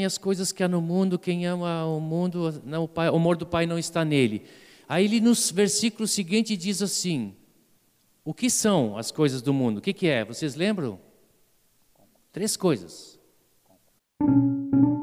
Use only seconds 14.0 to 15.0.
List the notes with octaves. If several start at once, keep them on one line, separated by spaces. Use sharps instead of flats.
D4
B2 C#4
B2 C#4
D4